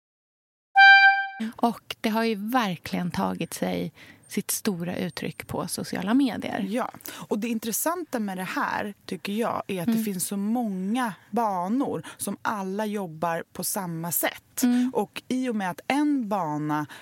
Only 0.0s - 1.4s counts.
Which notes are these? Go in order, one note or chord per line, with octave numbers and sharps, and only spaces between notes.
G5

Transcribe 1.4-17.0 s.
Och det har ju verkligen tagit sig sitt stora uttryck på sociala medier. Ja, och det intressanta med det här tycker jag är att det finns så många banor som alla jobbar på samma sätt. Och i och med att en bana